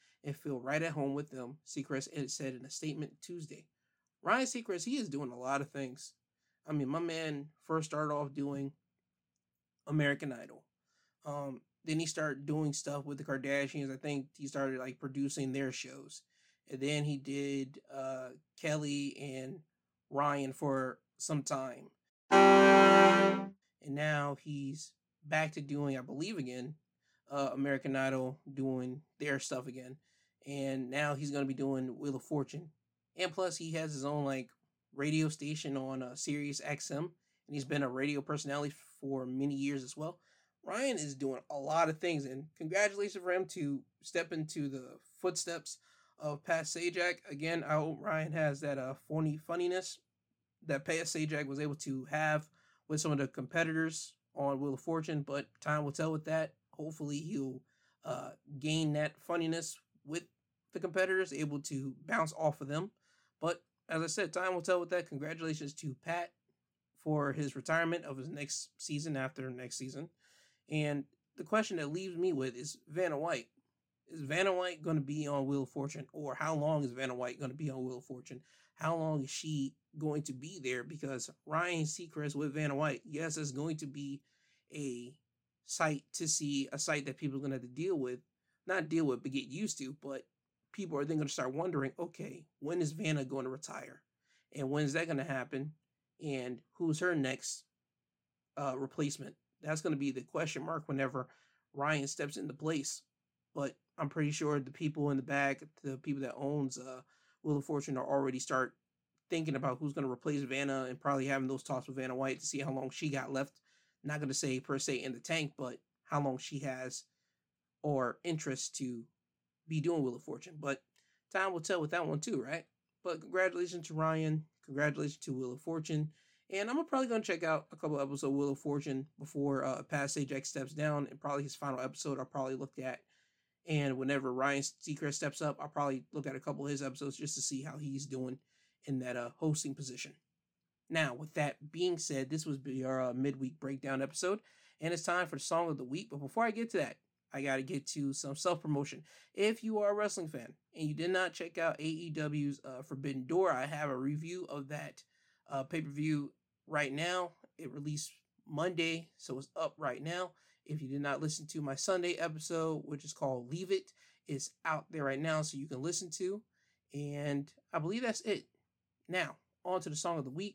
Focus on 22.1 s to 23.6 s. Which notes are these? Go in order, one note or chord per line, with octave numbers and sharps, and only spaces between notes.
F2 G3